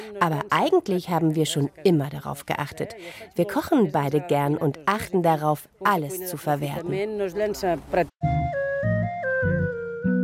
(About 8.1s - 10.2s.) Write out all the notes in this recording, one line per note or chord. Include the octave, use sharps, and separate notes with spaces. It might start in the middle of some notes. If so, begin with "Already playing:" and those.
E1 D2 C3 D#3 F5
C#5
A1 A2 F3 D#5
F5
C5
G1 F#2 D3 F3 B4
C5
B4
A#4
D3 F#3 B3 B4